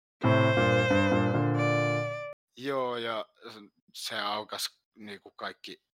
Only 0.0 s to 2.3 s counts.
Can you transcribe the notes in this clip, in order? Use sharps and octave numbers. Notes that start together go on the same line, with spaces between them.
A2 C3 C5
G2 A#2
G2
G2 A#2
A#2 D3
D5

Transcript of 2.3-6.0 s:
Joo, ja se aukas niinku kaikki